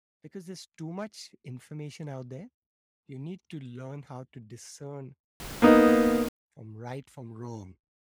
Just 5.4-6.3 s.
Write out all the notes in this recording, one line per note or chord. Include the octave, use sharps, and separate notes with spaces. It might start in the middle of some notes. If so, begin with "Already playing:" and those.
A#3 B3 D#4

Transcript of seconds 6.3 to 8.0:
from right from wrong.